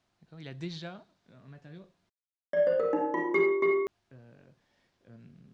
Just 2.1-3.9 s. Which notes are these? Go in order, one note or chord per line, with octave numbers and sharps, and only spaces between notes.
D5
C5
A#4
D#4
F4
G4
G4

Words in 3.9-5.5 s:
euh,